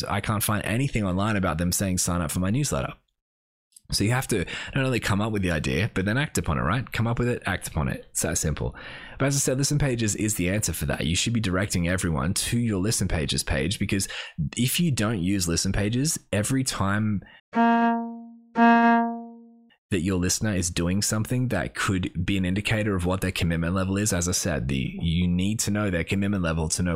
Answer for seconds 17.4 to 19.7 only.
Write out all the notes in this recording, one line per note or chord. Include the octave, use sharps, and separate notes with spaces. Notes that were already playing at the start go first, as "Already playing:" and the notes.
A#3
A#3